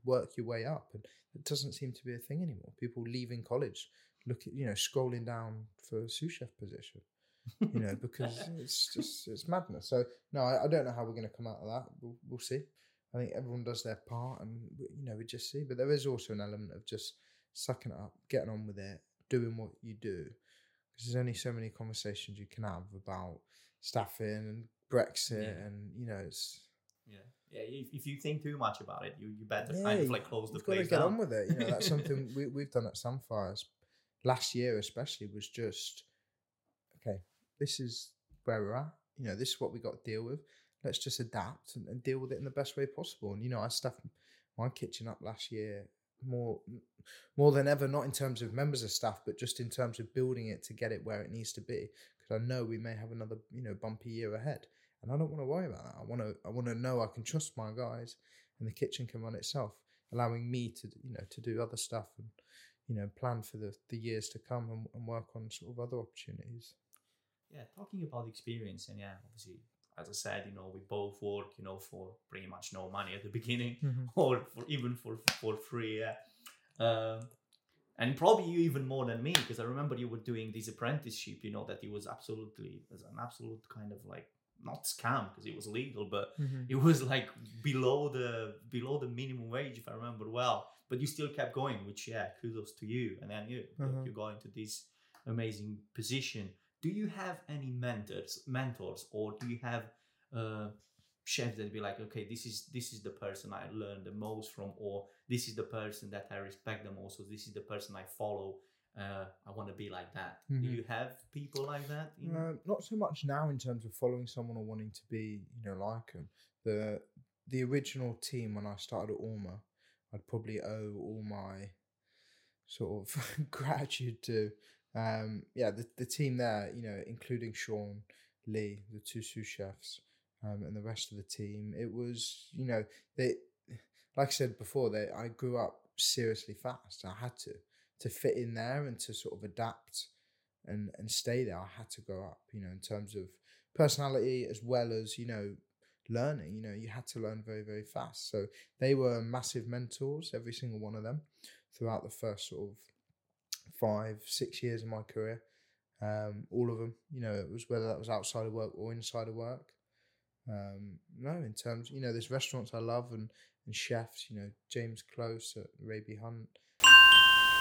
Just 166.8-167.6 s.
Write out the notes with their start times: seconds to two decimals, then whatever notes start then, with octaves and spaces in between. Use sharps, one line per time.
166.84 C6 G6 F7
167.12 G7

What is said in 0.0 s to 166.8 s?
work your way up, and it doesn't seem to be a thing anymore. People leaving college, look at, you know, scrolling down for a sous chef position you know, because it's just it's madness. So no, I, I, don't know how we're going to come out of that. We'll, we'll see. I think everyone does their part, and you know we just see. But there is also an element of just sucking it up, getting on with it, doing what you do, because there's only so many conversations you can have about staffing and Brexit, Yeah. and you know it's Yeah, yeah. If, if you think too much about it, you you better Yeah, kind of like close the you've got to place get down. on with it. You know that's something we we've done at Samphire's last year, especially was just okay. This is where we're at. You know, this is what we got to deal with. Let's just adapt and, and deal with it in the best way possible. And you know, I stuffed my kitchen up last year more more than ever, not in terms of members of staff, but just in terms of building it to get it where it needs to be. Because I know we may have another you know bumpy year ahead, and I don't want to worry about that. I want to I want to know I can trust my guys, and the kitchen can run itself, allowing me to you know to do other stuff and you know plan for the the years to come and, and work on sort of other opportunities. Yeah, talking about experience, and yeah, obviously, as I said, you know, we both work, you know, for pretty much no money at the beginning, or for even for for free. Yeah. Um, and probably you even more than me because I remember you were doing this apprenticeship. You know that it was absolutely it was an absolute kind of like not scam because it was legal, but it was like below the below the minimum wage if I remember well. But you still kept going, which yeah, kudos to you. And then you Uh-huh. you got into this amazing position. Do you have any mentors, mentors, or do you have uh, chefs that be like, okay, this is this is the person I learned the most from, or this is the person that I respect the most, or this is the person I follow. Uh, I want to be like that. Do Mhm. you have people like that? in- Uh, not so much now in terms of following someone or wanting to be, you know, like them. The the original team when I started at Ormer, I'd probably owe all my sort of gratitude to. Um, yeah, the, the team there, you know, including Shaun, Lee, the two sous chefs, um, and the rest of the team. It was, you know, they, like I said before, they I grew up seriously fast. I had to to fit in there and to sort of adapt and and stay there. I had to go up, you know, in terms of personality as well as you know learning. You know, you had to learn very very fast. So they were massive mentors, every single one of them, throughout the first sort of five six years of my career. Um, all of them, you know, it was whether that was outside of work or inside of work. Um, no, in terms, you know, there's restaurants I love and and chefs. You know, James Close at Raby Hunt.